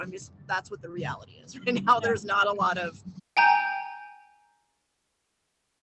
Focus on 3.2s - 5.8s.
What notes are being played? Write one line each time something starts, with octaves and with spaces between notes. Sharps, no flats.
G5 G#5 A#5 G6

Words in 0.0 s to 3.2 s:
I'm just, that's what the reality is right now. There's not a lot of,